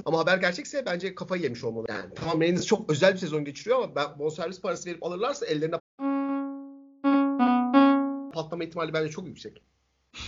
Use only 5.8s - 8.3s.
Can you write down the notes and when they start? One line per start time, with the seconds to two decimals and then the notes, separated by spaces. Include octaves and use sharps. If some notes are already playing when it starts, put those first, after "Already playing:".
6.01 C#4
7.05 C#4
7.40 B3
7.74 C#4